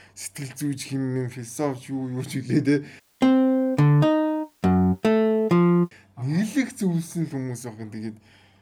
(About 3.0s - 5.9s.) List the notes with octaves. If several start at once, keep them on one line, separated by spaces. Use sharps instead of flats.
C4
D3
D#4
F#2
A3
F3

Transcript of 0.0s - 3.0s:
сэтгэл зүйч хим философч юу юу ч үлээ те.